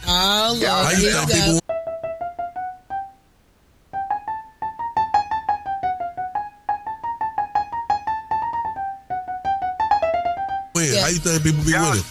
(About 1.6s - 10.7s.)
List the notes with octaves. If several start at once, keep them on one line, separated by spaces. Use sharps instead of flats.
E5
E5
E5
F5
F5
F#5
G5
G5
G#5
A5
A5
A#5
A5
G#5
A5
G#5
G5
F#5
F5
F#5
G#5
G#5
A5
A#5
A5
G#5
G#5
A#5
G#5
A5
A5
A#5
A#5
A5
G5
F#5
F#5
G5
F#5
A5
G#5
E5
F5
F5
G5
G5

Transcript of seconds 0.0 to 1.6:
Oh, Lord. How you think people go.